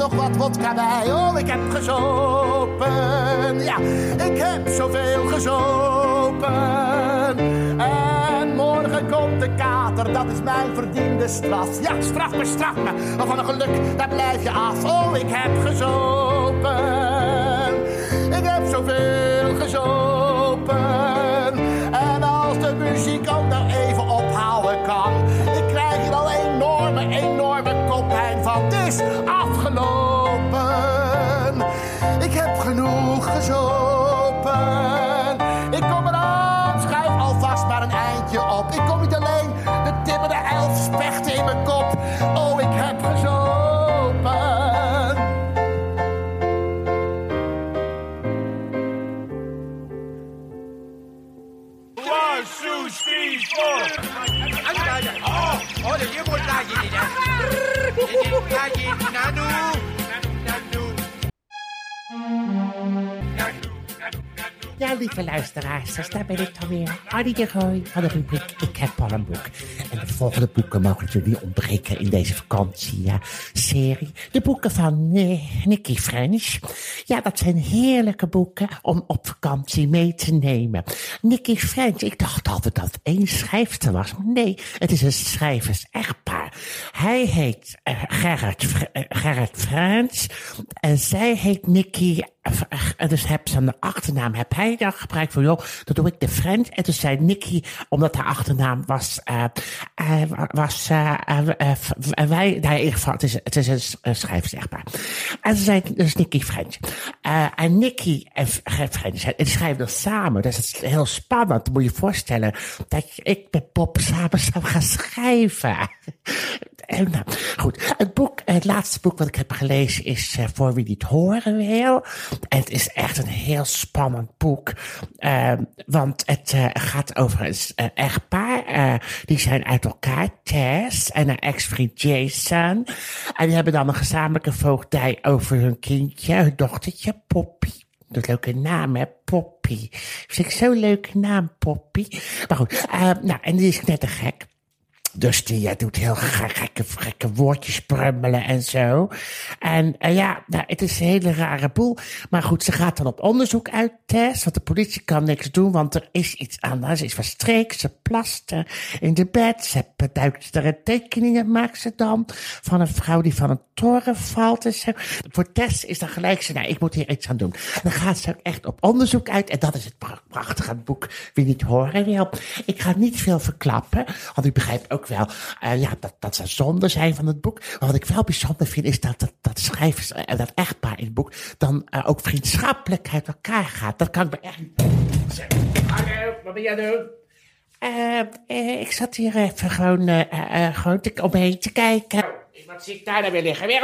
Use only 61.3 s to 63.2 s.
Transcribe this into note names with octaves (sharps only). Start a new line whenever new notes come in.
G#5
A#3
G3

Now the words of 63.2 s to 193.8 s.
Ja, lieve luisteraars, daar ben ik dan weer. Annie de Gooi van de rubriek Ik heb al een boek. En de volgende boeken mogen niet ontbreken in deze vakantieserie. De boeken van eh, Nicky French. Ja, dat zijn heerlijke boeken om op vakantie mee te nemen. Nicky French, ik dacht altijd dat het één schrijfster was. Nee, het is een schrijvers-echtpaar. Hij heet eh, Gerrit, eh, French en zij heet Nicky eh, dus heb een achternaam, heb hij dan gebruikt van, joh, dat doe ik de friend. En toen zei Nicky, omdat haar achternaam was, eh eh, was, eh eh, wij, nou, in ieder geval, het is, het is een s- een schrijfzegbaar. En ze zei dus Nicky French. Eh en Nicky en F- Gerrit French, en die schrijven dan samen. Dus het is heel spannend. Moet je je voorstellen dat ik met Bob samen zou gaan schrijven. En, nou, goed, het boek, het laatste boek wat ik heb gelezen is Voor wie niet horen wil. En het is echt een heel spannend boek. Ehm, want het eh, gaat over een echtpaar. eh, die zijn uit elkaar, Tess en haar ex-vriend Jason. En die hebben dan een gezamenlijke voogdij over hun kindje, hun dochtertje Poppy. Een leuke naam, hè? Poppy. Vind ik zo'n leuke naam, Poppy. Maar goed, eh, nou, en die is net te gek. Dus die eh, doet heel gek- gekke, gekke woordjes prummelen en zo. En eh, ja, nou, het is een hele rare boel. Maar goed, ze gaat dan op onderzoek uit, Tess. Want de politie kan niks doen, want er is iets haar. Ze is van streek, ze plast eh, in de bed. Ze duiktere tekeningen maakt ze dan. Van een vrouw die van een toren valt en zo. Voor Tess is dan gelijk ze, nou, ik moet hier iets aan doen. Dan gaat ze echt op onderzoek uit. En dat is het pra- prachtige boek Wie niet horen wil. Ik ga niet veel verklappen, want ik begrijp ook wel eh, ja, dat, dat ze zonde zijn van het boek. Maar wat ik wel bijzonder vind, is dat dat, dat schrijvers en dat echtpaar in het boek dan eh, ook vriendschappelijk uit elkaar gaat. Dat kan ik me echt niet wat ben jij doen? Eh, eh, ik zat hier even gewoon, eh, eh, eh, gewoon te, om me heen te kijken. Wat zie ik daar nou weer liggen? Weer